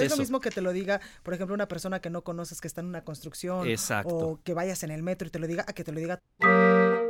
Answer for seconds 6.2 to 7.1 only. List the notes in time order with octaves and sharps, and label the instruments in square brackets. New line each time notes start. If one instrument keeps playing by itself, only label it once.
[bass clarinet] F#3 [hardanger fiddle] A#3 [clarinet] G4 [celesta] D#6 B6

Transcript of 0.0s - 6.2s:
es lo mismo que te lo diga, por ejemplo, una persona que no conoces que está en una construcción o que vayas en el metro y te lo diga, a que te lo diga